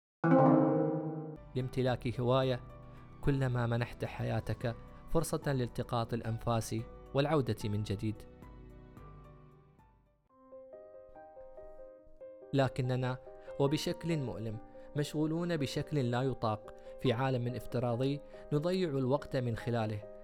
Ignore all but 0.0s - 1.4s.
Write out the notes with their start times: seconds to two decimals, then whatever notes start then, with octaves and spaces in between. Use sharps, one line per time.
0.24 E3
0.31 C4
0.38 D3
0.46 D#3